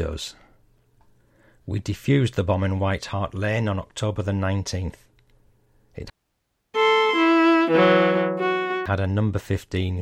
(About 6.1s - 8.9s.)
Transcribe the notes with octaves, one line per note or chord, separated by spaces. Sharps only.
A4 C6
E4
E3 F#3
F#4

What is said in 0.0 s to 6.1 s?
does. We defused the bomb in White Hart Lane on October the 19th. It